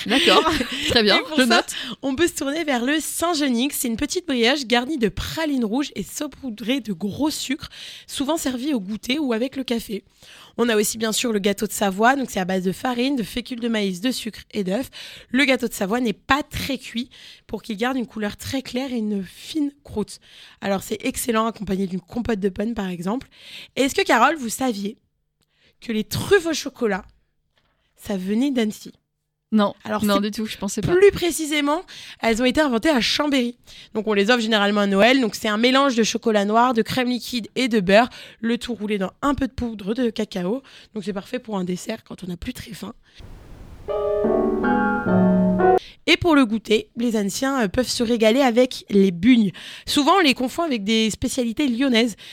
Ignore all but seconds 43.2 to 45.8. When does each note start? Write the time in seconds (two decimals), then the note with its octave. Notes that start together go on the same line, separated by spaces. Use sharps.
43.88 G#4 D5 D#5
44.24 A3 A#3 D4 F#4 G4
44.62 G#3 B3 G#5 C#6 F6 G6
45.06 A2 F#3 A3 E4 D#5 A5
45.59 F4 F#4 A#4 B4